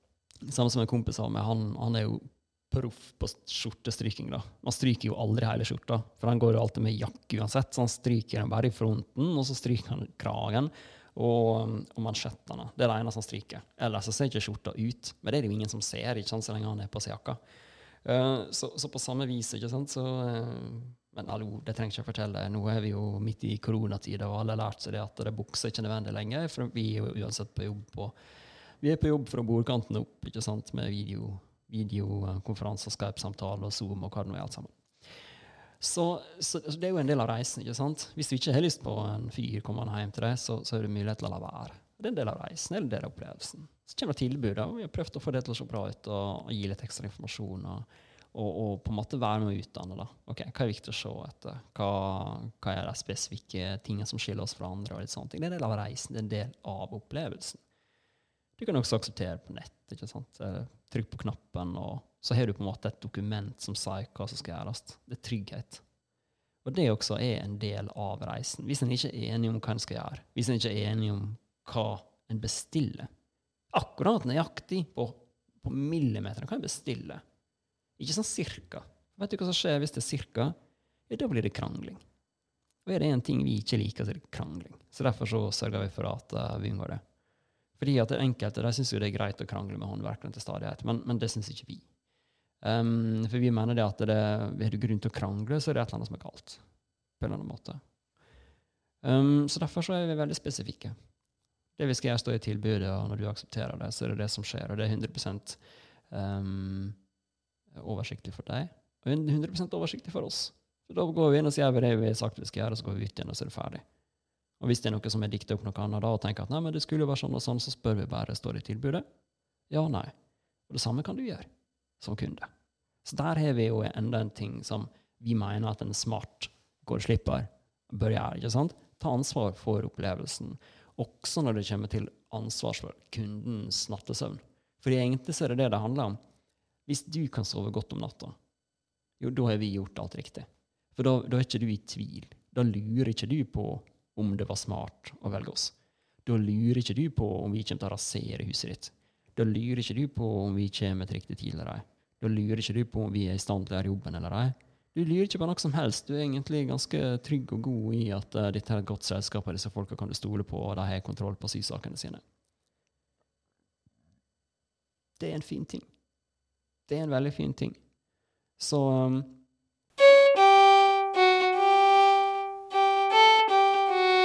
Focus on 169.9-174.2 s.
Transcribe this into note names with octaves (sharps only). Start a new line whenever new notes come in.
C#5
G4
F#4
G4
G4
A4
G4
F#4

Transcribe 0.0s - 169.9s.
samme som en kompis av meg. Han, han er jo proff på skjortestryking. da. Han stryker jo aldri hele skjorta, for han går jo alltid med jakke uansett. Så han stryker den bare i fronten, og så stryker han kragen og, og mansjettene. Det er det eneste han stryker. Ellers så ser ikke skjorta ut. Men det er det jo ingen som ser, ikke sant, så lenge han er på seg jakka. Uh, så, så, på samme vis, ikke sant, så uh, Men hallo, det trenger ikke jeg fortelle. Nå er vi jo midt i koronatida, og alle har lært seg det at det bukser ikke nødvendig lenger. For vi er jo uansett på jobb på Vi er på jobb fra bordkanten opp, ikke sant, med video, videokonferanser, Skype-samtaler og Zoom og hva det nå er alt sammen. Så, så, det er jo en del av reisen. ikke sant? Hvis du ikke har lyst på en fyr kommende hjem til deg, så, så er det mulighet til å la være. Det er en del av reisen, det er en del av opplevelsen. Så kommer det tilbud, og vi har prøvd å få det til å se bra ut og, og gi litt ekstra informasjon. Og, og, og, på en måte være med å utdanne. da. Ok, Hva er viktig å se etter? Hva, hva er de spesifikke tingene som skiller oss fra andre? og litt sånne ting. Det er en del av reisen, det er en del av opplevelsen. Du kan også akseptere på nett. ikke sant? Trykk på knappen, og så har du på en måte et dokument som sier hva som skal gjøres. Det er trygghet. Og det også er en del av reisen. Hvis en ikke er enig om hva en skal gjøre, hvis en ikke er enig om hva en bestiller Akkurat nøyaktig på, på millimeteren kan en bestille. Ikke sånn cirka. Vet du hva som skjer hvis det er cirka? Ja, da blir det krangling. Og er det én ting vi ikke liker, så er det krangling. Så derfor så sørger vi for at uh, vi unngår det. Fordi at det enkelte de syns jo det er greit å krangle med håndverkeren til stadighet, men, men det syns ikke vi. Um, for vi mener det at det, er det grunn til å krangle, så er det et eller annet som er galt. På en eller annen måte. Um, så derfor så er vi veldig spesifikke. Det vi skal gjøre, står i tilbudet, og når du aksepterer det, så er det det som skjer. Og det er 100 um, oversiktlig for deg, og 100% oversiktlig for oss. Så da går vi inn og sier det vi har sagt vi skal gjøre, og så går vi ut igjen, og så er det ferdig. Og hvis det er noe som er dikta opp noe annet da, og tenker at nei, men det skulle være sånn og sånn, så spør vi bare står det i tilbudet. Ja, nei. Og det samme kan du gjøre som kunde. Så der har vi jo enda en ting som vi mener at en smart går slipper, bør gjøre. ikke sant? Ta ansvar for opplevelsen også når det kommer til ansvar for kundens nattesøvn. For egentlig så er det det det handler om. Hvis du kan sove godt om natta, jo, da har vi gjort alt riktig. For da, da er ikke du i tvil. Da lurer ikke du på om det var smart å velge oss. Da lurer ikke du på om vi kommer til å rasere huset ditt. Da lurer ikke du på om vi kommer til riktig tid eller ei. Da lurer ikke du på om vi er i stand til å gjøre jobben eller ei. Du lurer ikke på noe som helst. Du er egentlig ganske trygg og god i at uh, dette er et godt selskap, og disse folka kan du stole på, og de har kontroll på sysakene sine. Det er en fin ting. Det er en veldig fin ting. Så um,